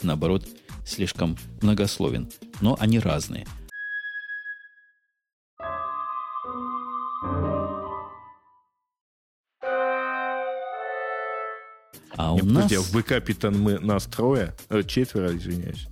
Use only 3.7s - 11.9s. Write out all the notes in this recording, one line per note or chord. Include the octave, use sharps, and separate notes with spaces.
G#6
E5 C6 D6 D#6 G#6
B3
F#1 F2 D3
G3 D#4
A5 B5
C4 C5 D#5 F#5 G5 D#6 F#6
A4 C#5 E5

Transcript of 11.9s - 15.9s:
А у Не, нас... подожди, а в бэкапе-то мы нас трое, э, четверо, извиняюсь.